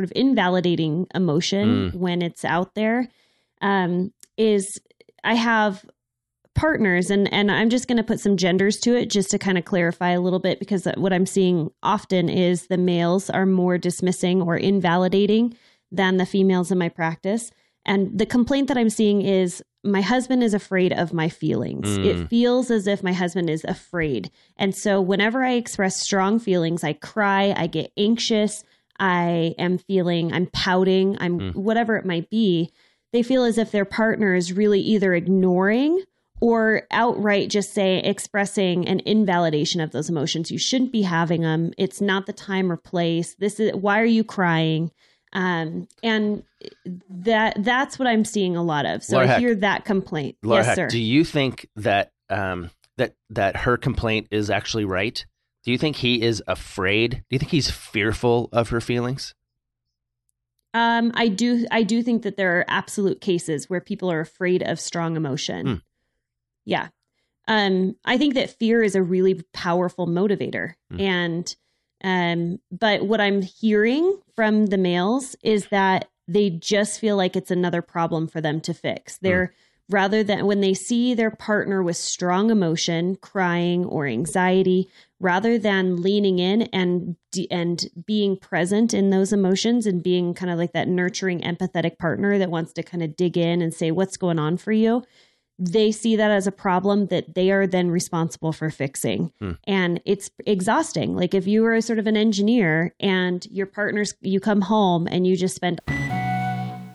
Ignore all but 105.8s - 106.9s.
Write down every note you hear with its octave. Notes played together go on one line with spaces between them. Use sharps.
D2 C#3 C#4 B6
B2 F#3 F#5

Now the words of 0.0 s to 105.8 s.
of invalidating emotion Mm. when it's out there, um, is I have partners and and I'm just going to put some genders to it just to kind of clarify a little bit because what I'm seeing often is the males are more dismissing or invalidating than the females in my practice. And the complaint that I'm seeing is my husband is afraid of my feelings. Mm. It feels as if my husband is afraid. And so whenever I express strong feelings, I cry, I get anxious, I am feeling, I'm pouting, I'm Mm. whatever it might be. They feel as if their partner is really either ignoring or outright just say expressing an invalidation of those emotions. You shouldn't be having them. It's not the time or place. This is why are you crying? Um, and that that's what I'm seeing a lot of. So Laura I Heck. hear that complaint. Laura yes, Heck, sir. do you think that um, that that her complaint is actually right? Do you think he is afraid? Do you think he's fearful of her feelings? Um, I do. I do think that there are absolute cases where people are afraid of strong emotion. Hmm. Yeah. Um, I think that fear is a really powerful motivator, Hmm. and um, but what I'm hearing from the males is that they just feel like it's another problem for them to fix. They're rather than when they see their partner with strong emotion, crying or anxiety, rather than leaning in and and being present in those emotions and being kind of like that nurturing empathetic partner that wants to kind of dig in and say what's going on for you? They see that as a problem that they are then responsible for fixing. Hmm. And it's exhausting. Like if you were sort of an engineer and your partners you come home and you just spent